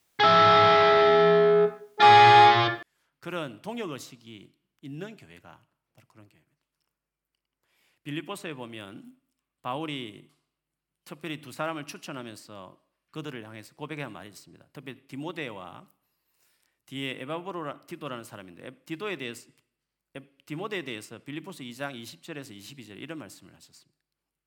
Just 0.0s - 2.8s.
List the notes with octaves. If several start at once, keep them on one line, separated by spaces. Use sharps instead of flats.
G#4 E5
F4 G#4 D5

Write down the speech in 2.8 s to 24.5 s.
그런 동역의식이 있는 교회가 바로 그런 교회입니다. 빌립보서에 보면 바울이 특별히 두 사람을 추천하면서 그들을 향해서 고백한 말이 있습니다. 특히 디모데와 뒤에 에바브로 디도라는 사람인데 디도에 대해서 디모데에 대해서 빌립보서 2장 20절에서 22절 이런 말씀을 하셨습니다.